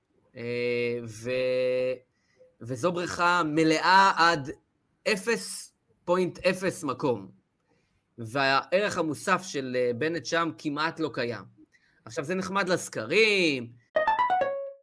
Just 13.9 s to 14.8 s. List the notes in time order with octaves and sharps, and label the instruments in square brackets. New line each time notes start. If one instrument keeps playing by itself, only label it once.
[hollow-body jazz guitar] D#5
A5
B5
F#5
C#5